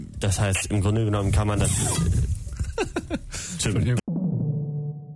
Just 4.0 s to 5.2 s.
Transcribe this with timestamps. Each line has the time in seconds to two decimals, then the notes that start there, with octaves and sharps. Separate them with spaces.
4.08 E3
4.16 F#3
4.24 D#3
4.32 A#2
4.40 D3